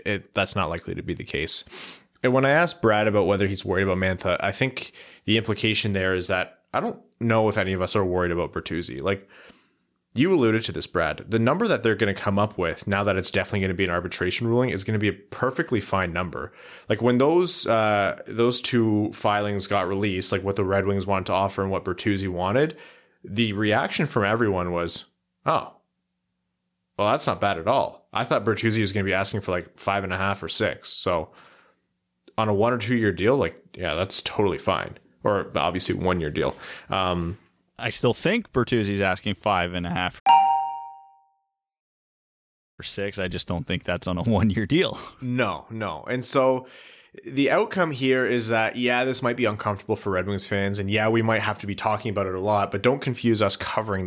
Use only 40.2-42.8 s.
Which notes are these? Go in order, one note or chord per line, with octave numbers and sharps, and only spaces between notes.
G5 A#5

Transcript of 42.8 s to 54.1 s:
or six. I just don't think that's on a one year deal. No, no. And so the outcome here is that, yeah, this might be uncomfortable for Red Wings fans. And yeah, we might have to be talking about it a lot, but don't confuse us covering